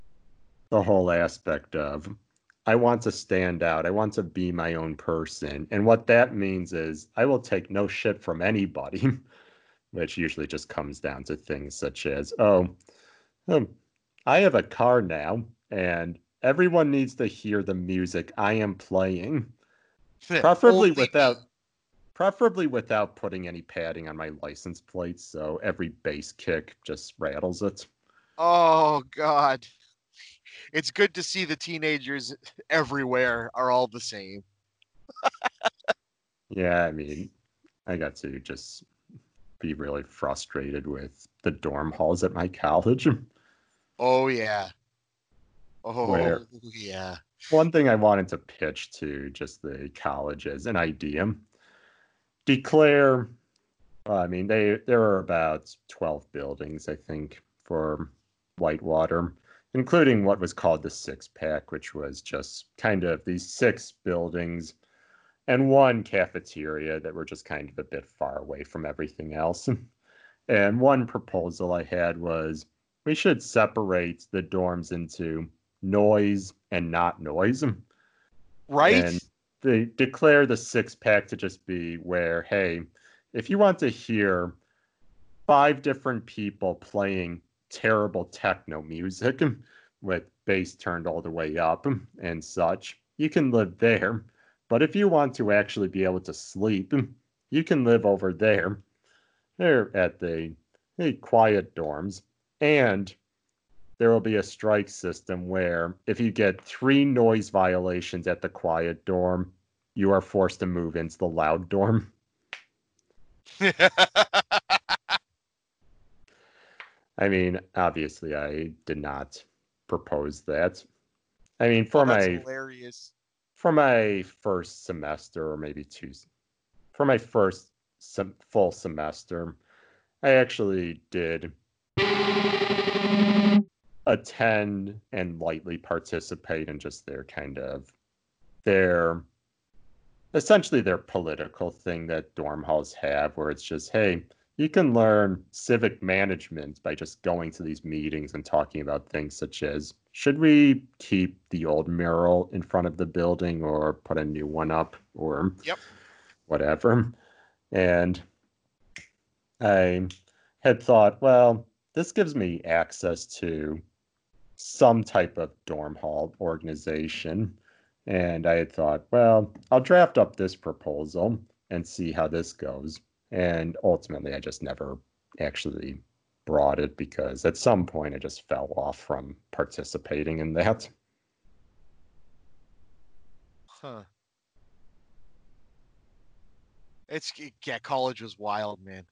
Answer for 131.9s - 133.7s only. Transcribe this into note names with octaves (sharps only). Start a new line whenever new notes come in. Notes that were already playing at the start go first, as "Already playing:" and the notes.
G3 G#3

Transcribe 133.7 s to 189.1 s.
attend and lightly participate in just their kind of their essentially their political thing that dorm halls have where it's just hey you can learn civic management by just going to these meetings and talking about things such as should we keep the old mural in front of the building or put a new one up or Yep. whatever and i had thought well this gives me access to some type of dorm hall organization. And I had thought, well, I'll draft up this proposal and see how this goes. And ultimately, I just never actually brought it because at some point I just fell off from participating in that. Huh. It's yeah, college was wild, man.